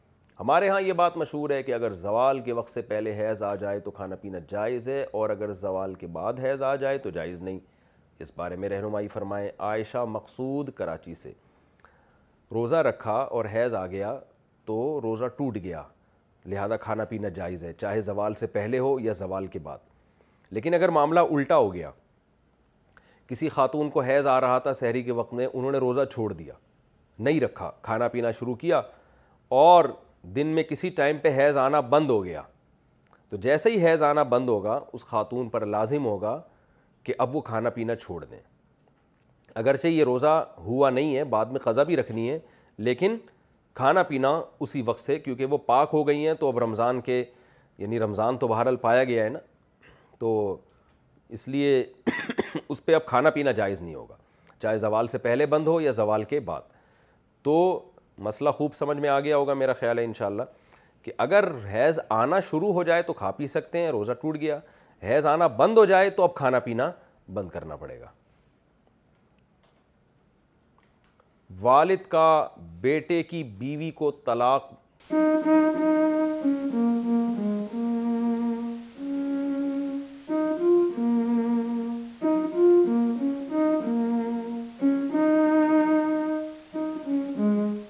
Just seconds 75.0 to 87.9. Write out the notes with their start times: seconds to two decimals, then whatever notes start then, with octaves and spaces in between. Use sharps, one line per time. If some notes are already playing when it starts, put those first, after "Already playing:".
75.12 D#4
75.45 D#4
75.77 D#4
76.42 C#4
76.73 A#3
77.06 A#3
77.38 G#3
77.70 A#3
79.00 C#4
80.29 D#4
80.61 F4
80.94 A#3
82.22 D#4
82.55 F4
82.87 A#3
83.19 C#4
83.51 D#4
83.84 A#3
84.80 C#4
85.13 D#4
86.74 D#4
87.06 C#4
87.39 G#3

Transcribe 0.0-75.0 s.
ہمارے ہاں یہ بات مشہور ہے کہ اگر زوال کے وقت سے پہلے حیض آ جائے تو کھانا پینا جائز ہے اور اگر زوال کے بعد حیض آ جائے تو جائز نہیں اس بارے میں رہنمائی فرمائیں عائشہ مقصود کراچی سے روزہ رکھا اور حیض آ گیا تو روزہ ٹوٹ گیا لہذا کھانا پینا جائز ہے چاہے زوال سے پہلے ہو یا زوال کے بعد لیکن اگر معاملہ الٹا ہو گیا کسی خاتون کو حیض آ رہا تھا سحری کے وقت میں انہوں نے روزہ چھوڑ دیا نہیں رکھا کھانا پینا شروع کیا اور دن میں کسی ٹائم پہ حیض آنا بند ہو گیا تو جیسے ہی حیض آنا بند ہوگا اس خاتون پر لازم ہوگا کہ اب وہ کھانا پینا چھوڑ دیں اگرچہ یہ روزہ ہوا نہیں ہے بعد میں قضا بھی رکھنی ہے لیکن کھانا پینا اسی وقت سے کیونکہ وہ پاک ہو گئی ہیں تو اب رمضان کے یعنی رمضان تو بہرحال پایا گیا ہے نا تو اس لیے اس پہ اب کھانا پینا جائز نہیں ہوگا چاہے زوال سے پہلے بند ہو یا زوال کے بعد تو مسئلہ خوب سمجھ میں آ گیا ہوگا میرا خیال ہے انشاءاللہ کہ اگر حیض آنا شروع ہو جائے تو کھا پی سکتے ہیں روزہ ٹوٹ گیا حیض آنا بند ہو جائے تو اب کھانا پینا بند کرنا پڑے گا والد کا بیٹے کی بیوی کو طلاق